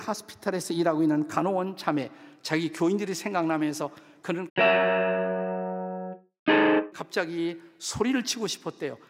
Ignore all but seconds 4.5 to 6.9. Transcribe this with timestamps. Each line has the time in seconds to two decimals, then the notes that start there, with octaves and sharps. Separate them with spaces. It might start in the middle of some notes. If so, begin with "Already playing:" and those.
4.58 F#3 A#4 E5
6.48 D#4 G#4 A4 C5